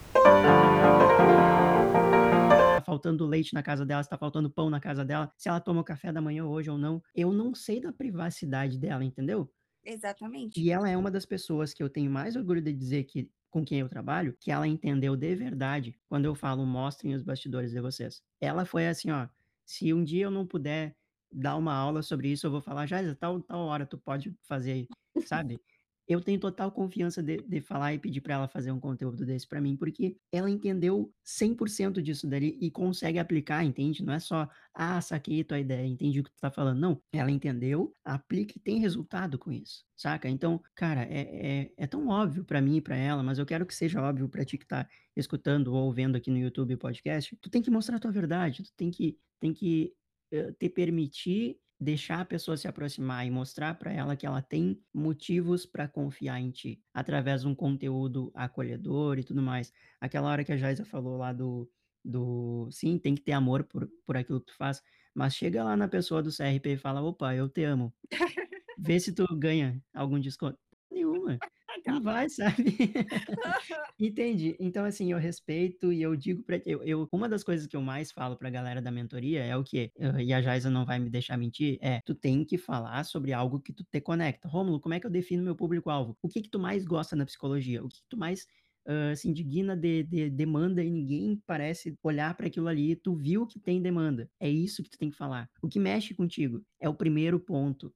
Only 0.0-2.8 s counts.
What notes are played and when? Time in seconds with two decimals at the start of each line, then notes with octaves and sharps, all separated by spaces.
0.15 C5
0.25 G2 D5
0.44 D3 F3
0.63 G2
0.81 D3 F3
1.00 F2 C5
1.09 A#4
1.19 D3 F3 G4
1.28 F4
1.38 F2
1.56 D3 F3
1.75 A#2 G4
1.94 F3 A#4
2.03 G4
2.13 A#2 A#4
2.32 F3 F5
2.50 F2 D5
2.59 C5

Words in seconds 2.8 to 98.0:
faltando leite na casa dela, se tá faltando pão na casa dela, se ela toma o café da manhã hoje ou não. Eu não sei da privacidade dela, entendeu? Exatamente. E ela é uma das pessoas que eu tenho mais orgulho de dizer que com quem eu trabalho, que ela entendeu de verdade quando eu falo mostrem os bastidores de vocês. Ela foi assim, ó, se um dia eu não puder dar uma aula sobre isso, eu vou falar, já tal, tal hora tu pode fazer, sabe? Eu tenho total confiança de, de falar e pedir para ela fazer um conteúdo desse para mim, porque ela entendeu 100% disso dali e consegue aplicar, entende? Não é só, ah, saquei tua ideia, entendi o que tu tá falando. Não, ela entendeu, aplica e tem resultado com isso, saca? Então, cara, é, é, é tão óbvio para mim e pra ela, mas eu quero que seja óbvio para ti que tá escutando ou vendo aqui no YouTube podcast. Tu tem que mostrar a tua verdade, tu tem que, tem que uh, te permitir deixar a pessoa se aproximar e mostrar para ela que ela tem motivos para confiar em ti, através de um conteúdo acolhedor e tudo mais. Aquela hora que a Jaisa falou lá do, do sim, tem que ter amor por, por aquilo que tu faz, mas chega lá na pessoa do CRP e fala, opa, eu te amo. Vê se tu ganha algum desconto nenhuma. Não vai, sabe? Entendi. Então, assim, eu respeito e eu digo pra eu, eu Uma das coisas que eu mais falo pra galera da mentoria é o que, e a Jaisa não vai me deixar mentir, é tu tem que falar sobre algo que tu te conecta. Rômulo, como é que eu defino meu público-alvo? O que que tu mais gosta na psicologia? O que, que tu mais uh, se indigna de, de, demanda e ninguém parece olhar para aquilo ali, tu viu que tem demanda. É isso que tu tem que falar. O que mexe contigo é o primeiro ponto.